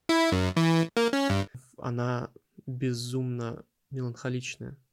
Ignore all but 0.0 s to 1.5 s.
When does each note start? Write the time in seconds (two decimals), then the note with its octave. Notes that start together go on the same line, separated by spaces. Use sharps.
0.09 E4
0.32 F#2
0.57 E3
0.97 A#3
1.13 C#4
1.30 G2